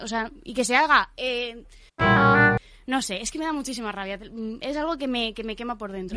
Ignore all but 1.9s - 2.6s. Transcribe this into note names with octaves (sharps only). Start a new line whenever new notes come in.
B1 A#2 G3 E4
C#4
D4